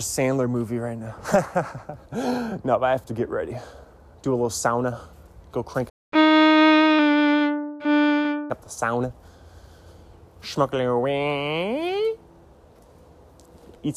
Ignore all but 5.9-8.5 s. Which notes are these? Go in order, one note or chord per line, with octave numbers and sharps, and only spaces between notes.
D#4
D4
D4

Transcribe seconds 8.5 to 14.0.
up the sauna. Schmuckling away. Eat